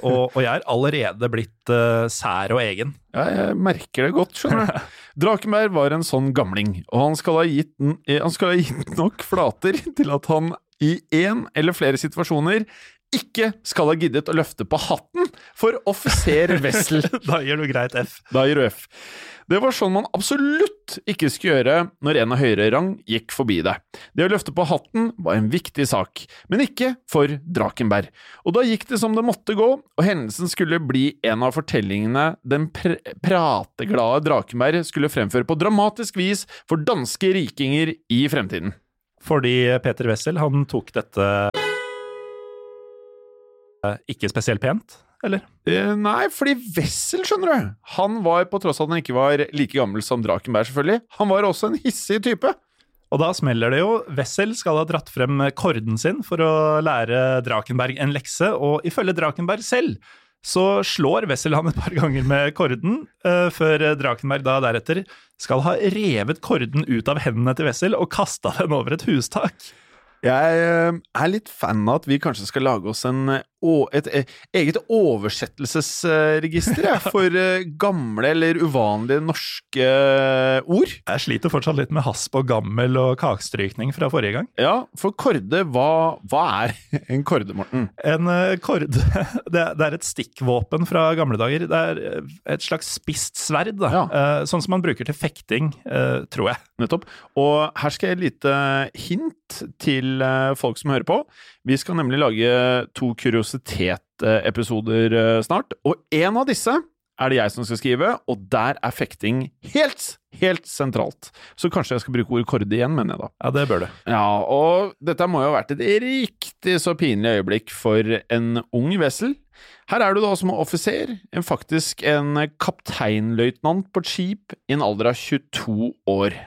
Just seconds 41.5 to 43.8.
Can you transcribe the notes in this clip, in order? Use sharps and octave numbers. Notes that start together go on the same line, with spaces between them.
G#4 B4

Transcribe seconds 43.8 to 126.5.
ikke spesielt pent, eller? Eh, nei, fordi Wessel, skjønner du, han var, på tross av at han ikke var like gammel som Drakenberg, selvfølgelig, han var også en hissig type. Og da smeller det jo. Wessel skal ha dratt frem korden sin for å lære Drakenberg en lekse, og ifølge Drakenberg selv så slår Wessel han et par ganger med korden, uh, før Drakenberg da deretter skal ha revet korden ut av hendene til Wessel og kasta den over et hustak. Jeg eh, er litt fan av at vi kanskje skal lage oss en, et eh, eget oversettelsesregister for eh, gamle eller uvanlige norske eh, ord. Jeg sliter fortsatt litt med hasp og gammel og kakestrykning fra forrige gang. Ja, for korde, hva, hva er en korde, Morten? En korde det, er- et stikkvåpen fra gamle dager. Det er et slags spisst sverd, da. Ja. Sånn som man bruker til fekting, tror jeg. Nettopp. Og her skal jeg et lite hint til folk som hører på. Vi skal nemlig lage to kuriositet-episoder eh, snart, og en av disse er det jeg som skal skrive, og der er fekting helt, helt sentralt. Så kanskje jeg skal bruke ordet korde igjen, mener jeg da. Ja, det bør du. Ja, og dette må jo ha vært et riktig så pinlig øyeblikk for en ung Wessel. Her er du da som offiser, en faktisk en kapteinløytnant på et skip i en alder av 22 år.